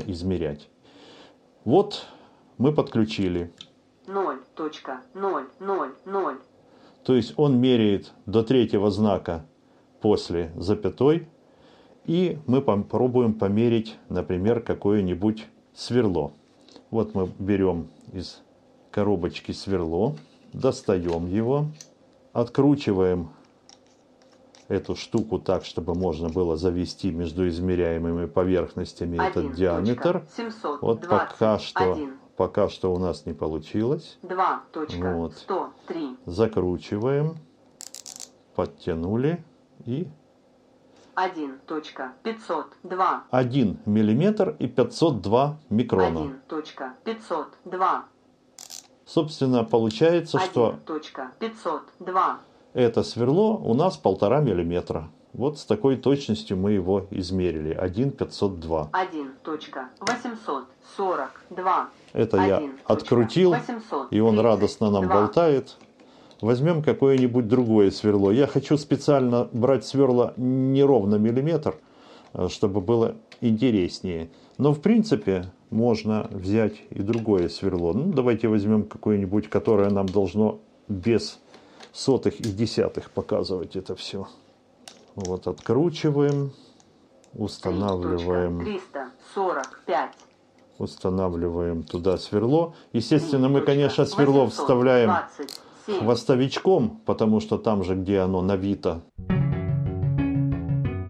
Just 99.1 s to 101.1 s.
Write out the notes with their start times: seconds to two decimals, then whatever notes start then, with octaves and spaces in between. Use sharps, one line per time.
99.18 F#2
99.30 F#3
99.35 C#3
99.41 E3
99.51 F#2 E3
99.68 C#3
99.85 F#2
100.02 C#3
100.18 E2 C#4
100.34 C#3
100.51 E2
100.68 C#3
100.84 F#2 B3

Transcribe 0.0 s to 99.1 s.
измерять. Вот мы подключили. 0.000. То есть он меряет до третьего знака после запятой, и мы попробуем померить, например, какое-нибудь сверло. Вот мы берем из коробочки сверло, достаем его, откручиваем эту штуку так, чтобы можно было завести между измеряемыми поверхностями 1. этот диаметр. 721. Вот пока что, пока что у нас не получилось. 2.103. Вот. Закручиваем, подтянули и 1.502. 1 мм и 502 микрона. 1.502. Собственно, получается, что 1.502. это сверло у нас полтора миллиметра. Вот с такой точностью мы его измерили. 1,502. 1.842. Это я открутил, и он радостно нам болтает. Возьмем какое-нибудь другое сверло. Я хочу специально брать сверло не ровно миллиметр, э, чтобы было интереснее. Но в принципе можно взять и другое сверло. Ну, давайте возьмем какое-нибудь, которое нам должно без сотых и десятых показывать это все. Вот откручиваем, устанавливаем. 345. Устанавливаем туда сверло. Естественно, мы, конечно, сверло вставляем хвостовичком, потому что там же, где оно навито,